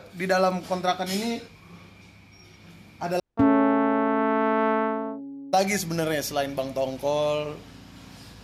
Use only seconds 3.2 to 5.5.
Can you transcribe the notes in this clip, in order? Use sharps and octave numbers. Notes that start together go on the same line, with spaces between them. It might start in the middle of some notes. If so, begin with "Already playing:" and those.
A3 C#4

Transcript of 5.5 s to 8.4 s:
lagi sebenarnya selain Bang Tongkol,